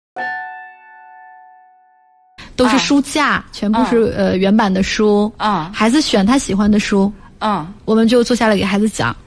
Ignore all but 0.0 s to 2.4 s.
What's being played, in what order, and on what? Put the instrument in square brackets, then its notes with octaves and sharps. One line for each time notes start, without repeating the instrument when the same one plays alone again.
[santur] F#5 A5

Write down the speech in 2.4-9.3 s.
都是啊书架，全部是呃原版的书，啊孩子选他喜欢的书，啊，我们就坐下来给孩子讲，